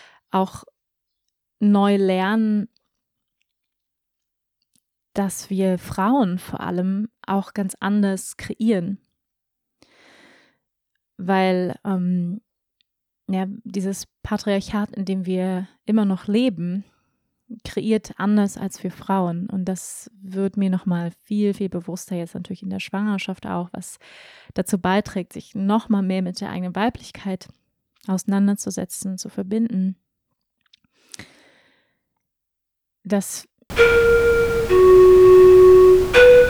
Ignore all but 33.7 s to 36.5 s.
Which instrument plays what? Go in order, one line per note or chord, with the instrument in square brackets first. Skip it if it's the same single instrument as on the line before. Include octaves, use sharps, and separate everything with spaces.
[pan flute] A#4
F#4
B4